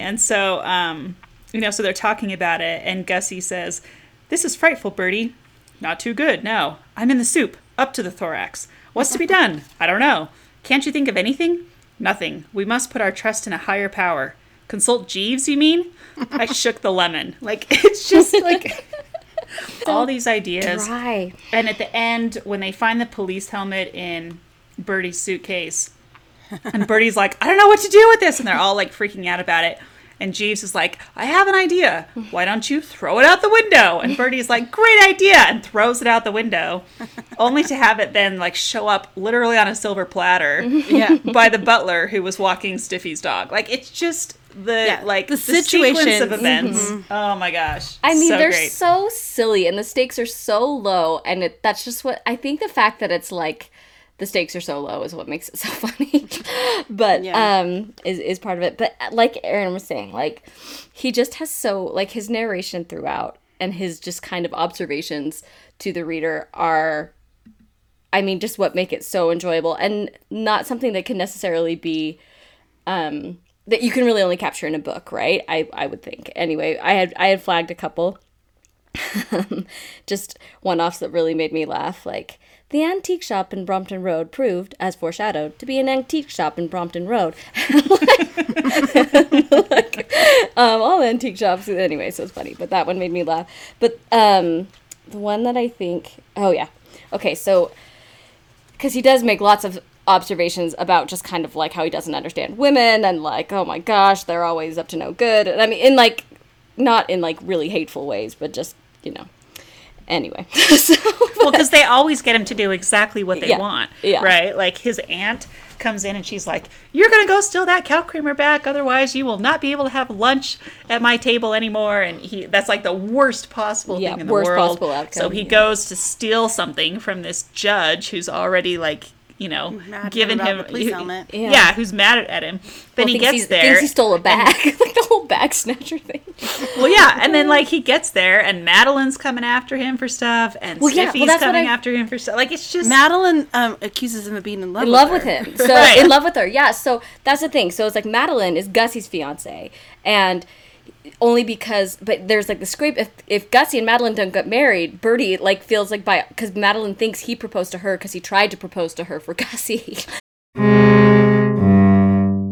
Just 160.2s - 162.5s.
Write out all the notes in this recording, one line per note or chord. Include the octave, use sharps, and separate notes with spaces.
C3 G#3
G2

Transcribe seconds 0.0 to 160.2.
And so, um, you know, so they're talking about it, and Gussie says, This is frightful, Bertie. Not too good, no. I'm in the soup, up to the thorax. What's to be done? I don't know. Can't you think of anything? Nothing. We must put our trust in a higher power. Consult Jeeves, you mean? I shook the lemon. Like, it's just like all these ideas. Dry. And at the end, when they find the police helmet in Bertie's suitcase, and Bertie's like, I don't know what to do with this. And they're all like freaking out about it. And Jeeves is like, I have an idea. Why don't you throw it out the window? And Bertie's like, great idea. And throws it out the window, only to have it then like show up literally on a silver platter Yeah. by the butler who was walking Stiffy's dog. Like, it's just the Yeah, like the the, sequence of events. Mm-hmm. Oh my gosh. I mean, so they're great. so silly and the stakes are so low, and it, that's just what I think. The fact that it's like the stakes are so low is what makes it so funny, but Yeah. um, is is part of it. But like Erin was saying, like he just has so like his narration throughout and his just kind of observations to the reader are I mean, just what make it so enjoyable and not something that can necessarily be um that you can really only capture in a book, right? I I would think. Anyway, I had I had flagged a couple just one-offs that really made me laugh like the antique shop in Brompton Road proved, as foreshadowed, to be an antique shop in Brompton Road. like, um, all antique shops. Anyway, so it's funny, but that one made me laugh. But um, the one that I think, oh yeah, okay, so because he does make lots of observations about just kind of like how he doesn't understand women and like, oh my gosh, they're always up to no good. And I mean, in like, not in like really hateful ways, but just you know. Anyway, so, well, because they always get him to do exactly what they Yeah, want, yeah. right? Like his aunt comes in and she's like, "You're gonna go steal that cow creamer back, otherwise you will not be able to have lunch at my table anymore." And he—that's like the worst possible Yeah, thing in the worst world. possible outcome, so he goes to steal something from this judge who's already like, you know, Mad given him the police who- helmet. Yeah. Yeah. who's mad at him. Then Well, he gets he's- there. Thinks he stole a bag, like the whole bag snatcher thing. Well, yeah, and then like he gets there, and Madeline's coming after him for stuff, and Well, yeah, well, Stiffy's that's what coming I- after him for stuff. Like it's just Madeline um, accuses him of being in love. in with love her. with him. So Right. in love with her. Yeah. So that's the thing. So it's like Madeline is Gussie's fiance, and only because, but there's like the scrape. If if Gussie and Madeline don't get married, Bertie like feels like by because Madeline thinks he proposed to her because he tried to propose to her for Gussie,